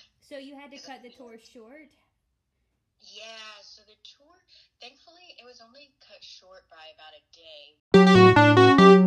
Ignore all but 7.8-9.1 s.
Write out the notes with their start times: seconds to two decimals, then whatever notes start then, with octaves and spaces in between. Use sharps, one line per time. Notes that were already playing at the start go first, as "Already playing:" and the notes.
7.94 F#3 G4
8.07 G4
8.15 A2 F#4
8.36 A2 D4
8.57 C#4 F#4
8.78 F#3 G4